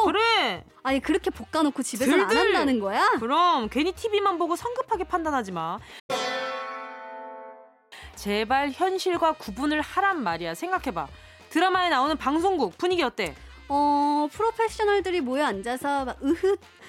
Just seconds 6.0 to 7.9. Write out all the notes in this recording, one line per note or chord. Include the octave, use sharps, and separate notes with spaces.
A3 B3 C4